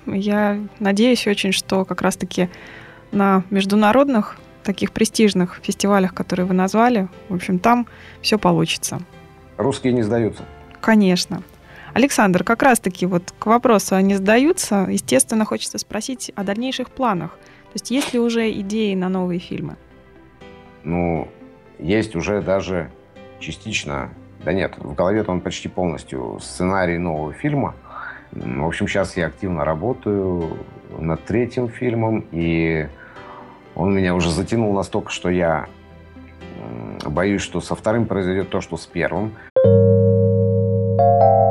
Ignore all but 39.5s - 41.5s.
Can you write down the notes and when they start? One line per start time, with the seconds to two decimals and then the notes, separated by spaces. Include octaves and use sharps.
39.56 C5
39.64 G#2 E3 G3 A#4 C#5
40.99 C#5 F5
41.21 E5 G5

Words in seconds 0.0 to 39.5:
Я надеюсь очень, что как раз-таки на международных таких престижных фестивалях, которые вы назвали, в общем, там все получится. Русские не сдаются. Конечно. Александр, как раз-таки вот к вопросу, они сдаются, естественно, хочется спросить о дальнейших планах. То есть есть ли уже идеи на новые фильмы? Ну, есть уже даже частично, да нет, в голове-то он почти полностью сценарий нового фильма. В общем, сейчас я активно работаю над третьим фильмом, и он меня уже затянул настолько, что я боюсь, что со вторым произойдет то, что с первым.